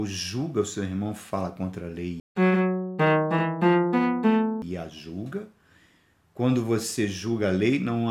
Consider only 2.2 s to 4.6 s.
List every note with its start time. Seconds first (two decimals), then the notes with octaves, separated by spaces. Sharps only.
2.37 F#3
3.00 D#3
3.31 E3
3.62 F3
3.93 B3
4.24 A3